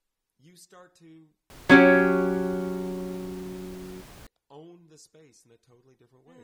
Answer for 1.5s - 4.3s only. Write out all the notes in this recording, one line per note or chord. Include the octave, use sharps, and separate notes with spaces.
F#3 C#4 G4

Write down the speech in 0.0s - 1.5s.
you start to